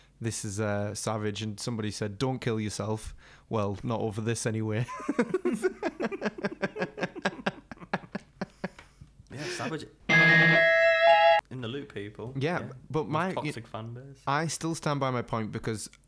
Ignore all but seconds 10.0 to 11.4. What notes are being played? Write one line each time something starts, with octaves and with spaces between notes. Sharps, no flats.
D#3 E3 G#6 C7
A#6
E5
G#5 F7